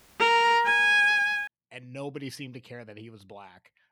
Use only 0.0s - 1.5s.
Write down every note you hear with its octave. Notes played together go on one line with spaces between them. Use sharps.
A#4
G#5